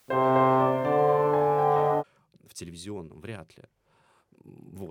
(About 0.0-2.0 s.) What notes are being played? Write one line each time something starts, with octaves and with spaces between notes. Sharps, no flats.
C3 C5
C5
D5
D3 D5
D5
G#5
G5
D#5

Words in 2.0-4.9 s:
в телевизионном, вряд ли. Вот.